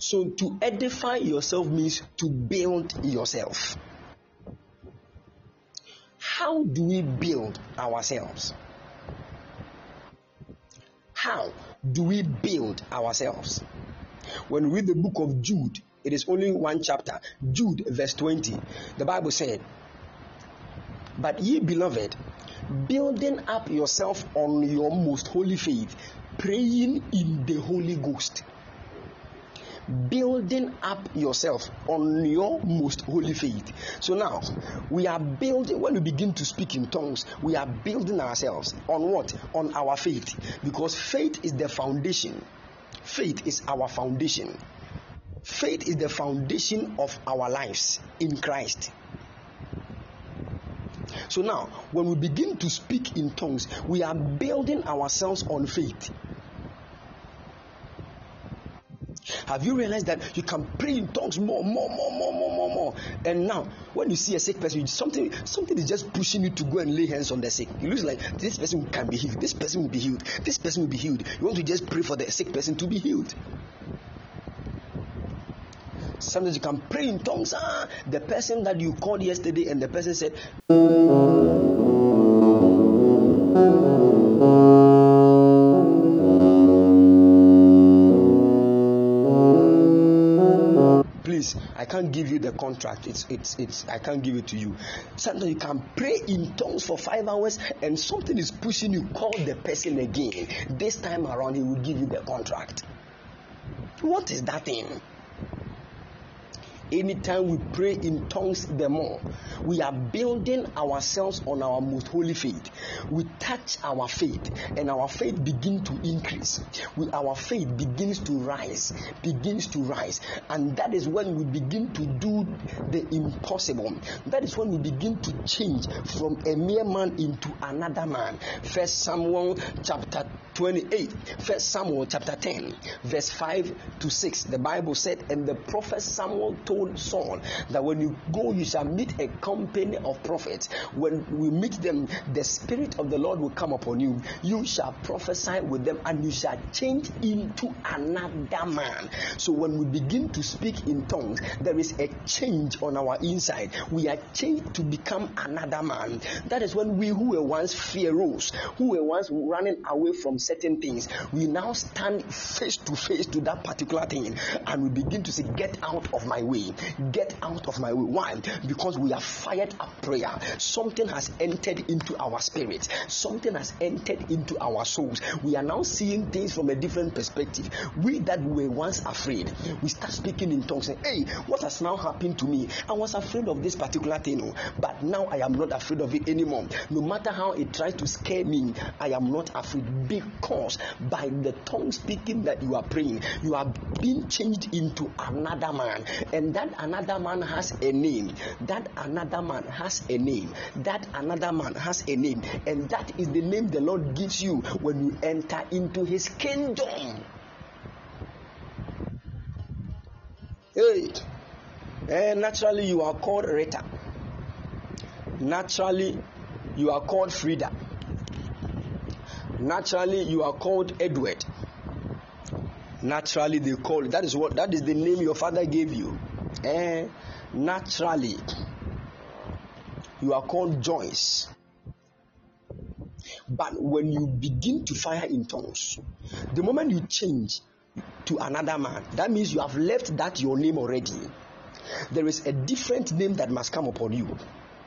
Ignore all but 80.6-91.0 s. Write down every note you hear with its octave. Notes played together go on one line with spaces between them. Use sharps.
E3
E3
C#3
E3
E2
F#2
A2
B2
A2
A2
A2
F#2
A2
B2
A2
E2
F#2
F#3
E3
C#3
B2
A2
E3
C#3
F#3
E3
E3
F#2
F#2
F#2
B2
C#3
E3
F#3
E3
C#3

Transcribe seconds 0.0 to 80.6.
So to edify yourself means to build yourself. How do we build ourselves? How do we build ourselves? When we read the book of Jude, it is only one chapter. Jude, verse 20. The Bible said, But ye beloved, building up yourself on your most holy faith, praying in the Holy Ghost building up yourself on your most holy faith. So now we are building, when we begin to speak in tongues, we are building ourselves on what? On our faith. Because faith is the foundation. Faith is our foundation. Faith is the foundation of our lives in Christ. So now, when we begin to speak in tongues, we are building ourselves on faith. Have you realized that you can pray in tongues more, more, more, more, more, more, more? And now, when you see a sick person, something something is just pushing you to go and lay hands on the sick. It looks like this person can be healed. This person will be healed. This person will be healed. You want to just pray for the sick person to be healed. Sometimes you can pray in tongues. Ah, the person that you called yesterday, and the person said,